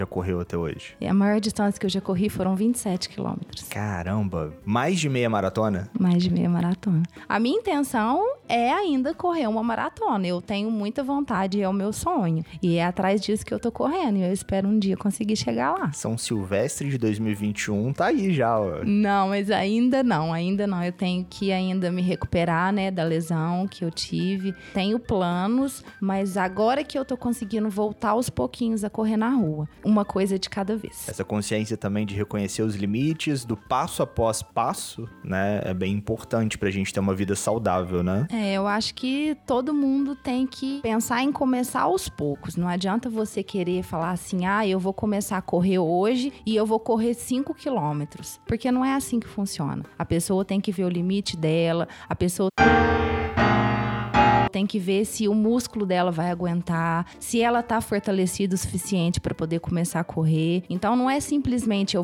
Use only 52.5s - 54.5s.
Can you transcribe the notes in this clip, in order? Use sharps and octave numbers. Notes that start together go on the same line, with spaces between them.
F1 D#2 D#3 A#3 G5
C2 A#2 G#3
C2 A#2 G3 G#5